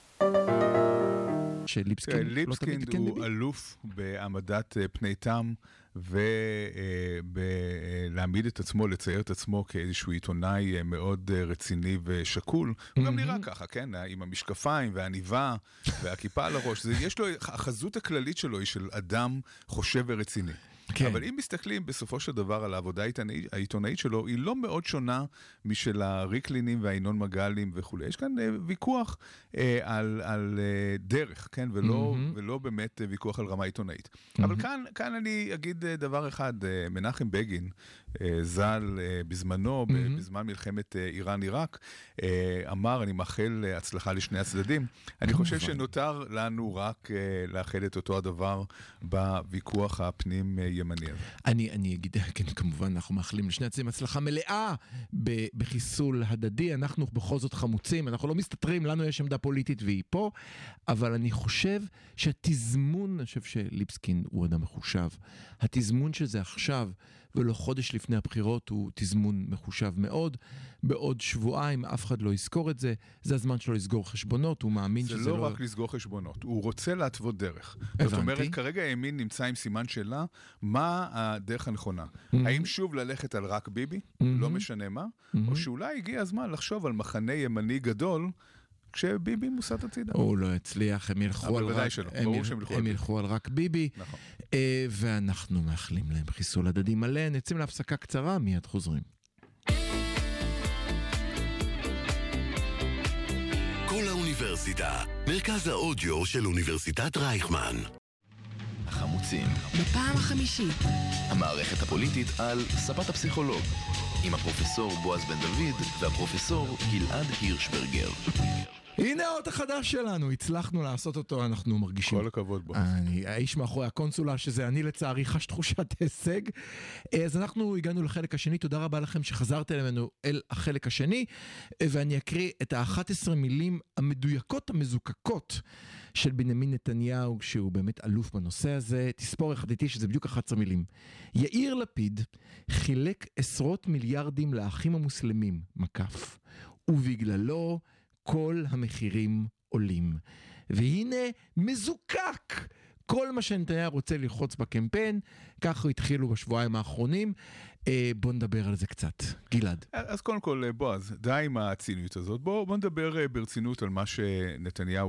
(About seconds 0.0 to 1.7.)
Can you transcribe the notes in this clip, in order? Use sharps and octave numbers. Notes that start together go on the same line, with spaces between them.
G3 D5
D5
A#2 E5
D#5
A#2 E5
G3
D#3 E5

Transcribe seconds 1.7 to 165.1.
שליבסקין תראה, לא תמיד ליבסקינד כן הוא ביבי. אלוף בהעמדת אה, פני תם ולהעמיד את עצמו, לצייר את עצמו כאיזשהו עיתונאי אה, מאוד אה, רציני ושקול. הוא גם נראה ככה, כן? עם המשקפיים והעניבה והכיפה על הראש. יש לו, החזות הכללית שלו היא של אדם חושב ורציני. כן. אבל אם מסתכלים בסופו של דבר על העבודה העיתונאית- שלו, היא לא מאוד שונה משל הריקלינים והינון מגלים וכולי. יש כאן אה, ויכוח אה, על, על אה, דרך, כן? ולא, מהמם. ולא באמת אה, ויכוח על רמה עיתונאית. אבל כאן, כאן אני אגיד אה, דבר אחד, מנחם בגין, ז"ל בזמנו, מהמם. בזמן מלחמת איראן-עיראק, אמר, אני מאחל הצלחה לשני הצדדים. אני חושב כמובן. שנותר לנו רק לאחד את אותו הדבר בוויכוח הפנים-ימני הזה. אני, אני אגיד, כן, כמובן, אנחנו מאחלים לשני הצדדים הצלחה מלאה בחיסול הדדי. אנחנו בכל זאת חמוצים, אנחנו לא מסתתרים, לנו יש עמדה פוליטית והיא פה, אבל אני חושב שהתזמון, אני חושב שליבסקין הוא אדם מחושב. התזמון של זה עכשיו, ולא חודש לפני הבחירות, הוא תזמון מחושב מאוד. בעוד שבועיים אף אחד לא יזכור את זה, זה הזמן שלו לסגור חשבונות, הוא מאמין זה שזה לא לא... רק לסגור חשבונות, הוא רוצה להתוות דרך. זאת הבנתי. אומרת, כרגע הימין נמצא עם סימן שאלה, מה הדרך הנכונה? Mm-hmm. האם שוב ללכת על רק ביבי, לא משנה מה, או שאולי הגיע הזמן לחשוב על מחנה ימני גדול, כשביבי מוסט הצידה. הוא לא יצליח, הם ילכו על רק, שלא, הם, ברור יל- שהם ילכו על הם. ילכו על רק ביבי, נכון. אה, ואנחנו מאחלים להם חיסול הדדי מלא. נצאים להפסקה קצרה, מיד חוזרים. כל האוניברסיטה, מרכז האודיו של אוניברסיטת רייכמן. החמוצים. בפעם החמישית. המערכת הפוליטית על ספת הפסיכולוג. עם הפרופסור בועז בן דוד והפרופסור גלעד הירשברגר. הנה האות החדש שלנו, הצלחנו לעשות אותו, אנחנו מרגישים. כל הכבוד בו. אני, האיש מאחורי הקונסולה, שזה אני לצערי חש תחושת הישג. אז אנחנו הגענו לחלק השני, תודה רבה לכם שחזרתם אלינו אל החלק השני, ואני אקריא את ה-11 מילים המדויקות המזוקקות של בנימין נתניהו, שהוא באמת אלוף בנושא הזה. תספור יחד איתי שזה בדיוק 11 מילים. יאיר לפיד חילק עשרות מיליארדים לאחים המוסלמים, מקף, ובגללו כל המחירים עולים. והנה מזוקק כל מה שנתניהו רוצה ללחוץ בקמפיין, ככה התחילו בשבועיים האחרונים. אה, בוא נדבר על זה קצת. גלעד. אז קודם כל, בועז, די עם הציניות הזאת. בוא, בוא נדבר אה, ברצינות על מה שנתניהו